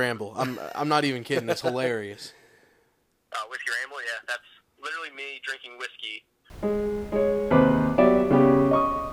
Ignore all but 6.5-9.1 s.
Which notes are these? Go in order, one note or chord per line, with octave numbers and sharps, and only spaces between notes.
G#3
G#3 C#5
D#2 C3 B4 C5 D6
F#3 B3 G4 D5 E5
C#3 B3 C#4 G4
D#5 C#6 D#6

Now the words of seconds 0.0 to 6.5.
ramble? I'm I'm not even kidding. That's hilarious. Uh, whiskey ramble, yeah, that's literally me drinking whiskey